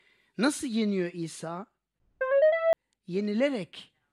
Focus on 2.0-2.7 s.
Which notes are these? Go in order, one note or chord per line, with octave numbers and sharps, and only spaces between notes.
C5
C#5
D#5
E5